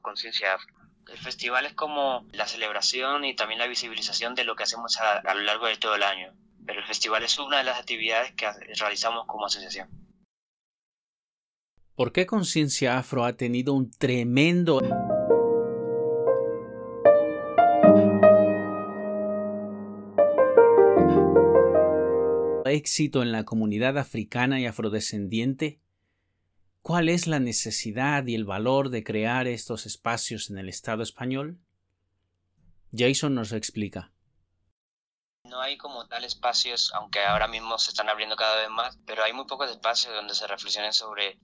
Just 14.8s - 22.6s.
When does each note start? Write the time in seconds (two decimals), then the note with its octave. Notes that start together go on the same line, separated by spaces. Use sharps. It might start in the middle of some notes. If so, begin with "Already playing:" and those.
Already playing: C2 A#2 G3 C5
14.91 F5
15.10 D#5
15.30 A#4
16.27 C5
17.05 D5
17.58 F5
17.83 G#2 G3 D#5
18.23 D#5
20.18 D5
20.38 C5
20.57 A#4
20.78 G4
20.96 F2 D#3 G3 F4
21.16 G4
21.36 A#4
21.55 C5
21.75 D#5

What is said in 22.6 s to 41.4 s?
éxito en la comunidad africana y afrodescendiente? ¿Cuál es la necesidad y el valor de crear estos espacios en el Estado español? Jason nos explica. No hay como tal espacios, aunque ahora mismo se están abriendo cada vez más, pero hay muy pocos espacios donde se reflexionen sobre